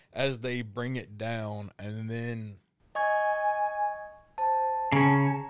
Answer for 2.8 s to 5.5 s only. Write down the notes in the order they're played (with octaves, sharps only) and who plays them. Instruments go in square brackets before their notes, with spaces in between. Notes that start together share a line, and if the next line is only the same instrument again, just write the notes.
[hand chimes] D#5 C#6 G#6 [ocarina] G#5
[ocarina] C5 [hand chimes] A5
[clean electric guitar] C#3 C#4 [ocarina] A5 [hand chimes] A#5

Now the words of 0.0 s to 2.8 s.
as they bring it down and then